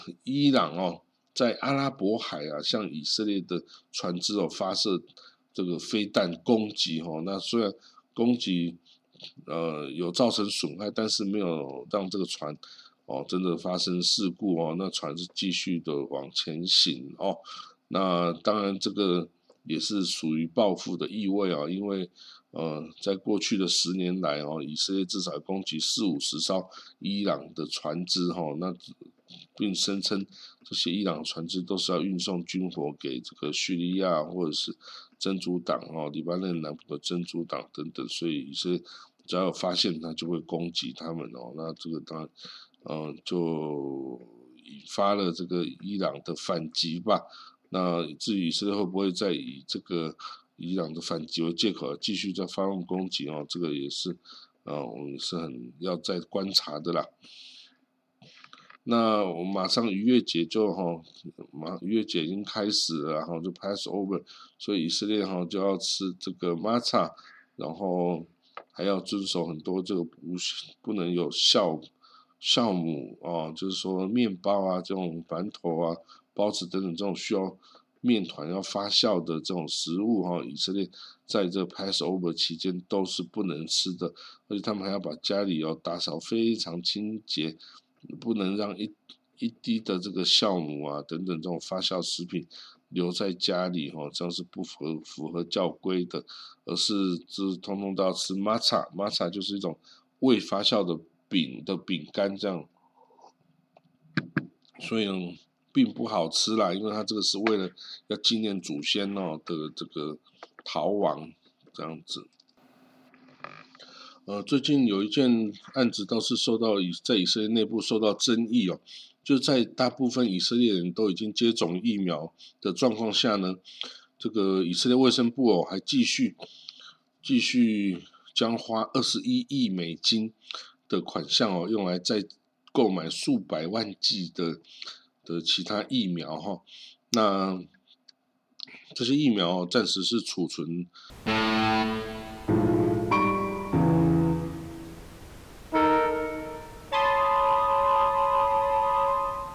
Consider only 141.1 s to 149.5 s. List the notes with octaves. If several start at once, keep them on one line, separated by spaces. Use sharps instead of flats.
A2
B1 A2 F3 G#3
G#2 G3 B5 C#6 D7
E2 C#3 E3
D#4 A4 A#4
C#5 A5 B5 C6 D#6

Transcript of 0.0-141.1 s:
伊朗哦。在阿拉伯海啊，向以色列的船只哦发射这个飞弹攻击哦，那虽然攻击呃有造成损害，但是没有让这个船哦真的发生事故哦，那船是继续的往前行哦。那当然这个也是属于报复的意味啊，因为呃在过去的十年来哦，以色列至少攻击四五十艘伊朗的船只哈，那。并声称这些伊朗船只都是要运送军火给这个叙利亚或者是真主党哦，黎巴嫩南部的真主党等等，所以是只要有发现，他就会攻击他们哦。那这个当然，嗯，就引发了这个伊朗的反击吧。那至于以色列会不会再以这个伊朗的反击为借口继续再发动攻击哦？这个也是，啊，我们是很要再观察的啦。那我马上逾越节就哈，马逾越节已经开始，然后就 pass over，所以以色列哈就要吃这个 matza，，然后还要遵守很多这个不不能有酵酵母啊，就是说面包啊这种馒头啊包子等等这种需要面团要发酵的这种食物哈，以色列 在这 pass over 期间都是不能吃的，而且他们还要把家里要打扫非常清洁。不能让一一滴的这个酵母啊等等这种发酵食品留在家里哈，这样是不符合符合教规的，而是 是通通都要吃 matcha，matcha 就是一种 未发酵的饼的饼干这样，所以呢并不好吃啦，因为它这个是为了要纪念祖先哦的这个逃亡这样子。呃，最近有一件案子倒是受到以在以色列内部受到争议哦，就在大部分以色列人都已经接种疫苗的状况下呢，这个以色列卫生部哦还继续继续将花二十一亿美金的款项哦用来再购买数百万剂的的其他疫苗哈，那这些疫苗暂时是储存。